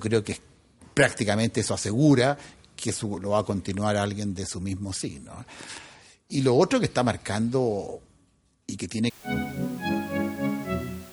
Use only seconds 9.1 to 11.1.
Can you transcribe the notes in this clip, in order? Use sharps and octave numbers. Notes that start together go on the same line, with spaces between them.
E2 C#3 G#3 B3 F#5
C#3 F#3 B3
F#2 E3 G#3 C#4 G#5
F#2 E3 G#3 C#4 C#5
C#3 G#3 C#4 C#5
E2 B2 F#3 E5